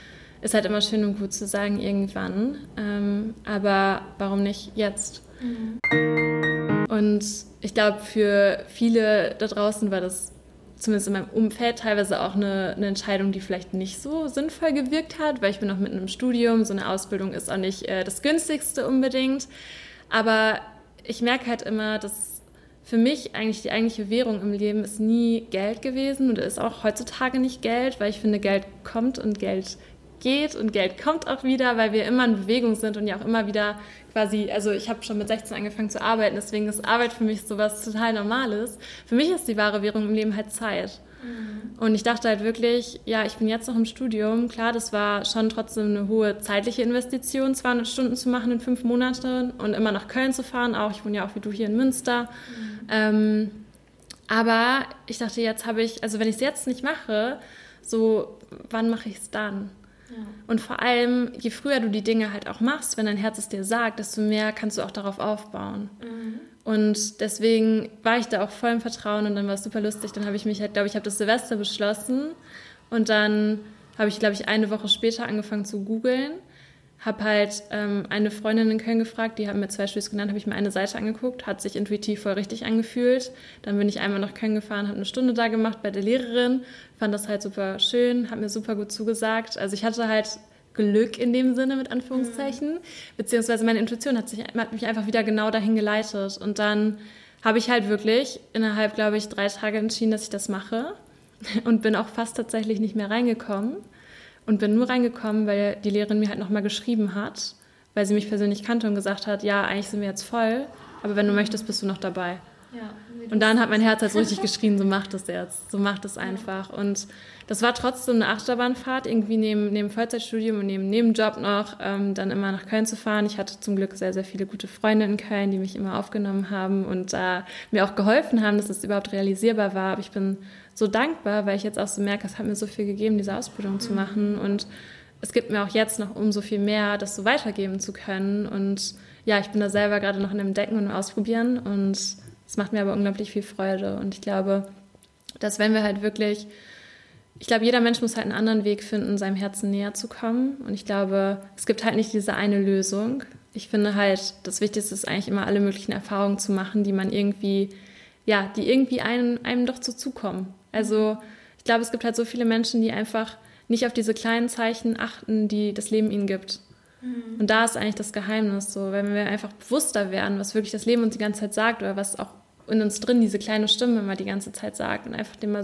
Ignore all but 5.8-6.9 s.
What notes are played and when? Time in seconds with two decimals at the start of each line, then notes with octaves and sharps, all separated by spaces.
5.84 C7
5.91 D#3 A#3 A#6
6.17 C7
6.43 A#6
6.69 D#3 G#3